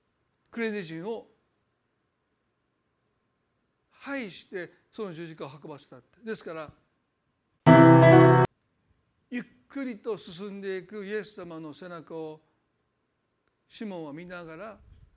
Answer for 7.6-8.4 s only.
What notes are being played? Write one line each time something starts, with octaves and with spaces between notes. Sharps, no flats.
C3 E3 E4
E4
F#4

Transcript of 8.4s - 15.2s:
ゆっくりと進んでいくイエス様の背中をシモンは見ながら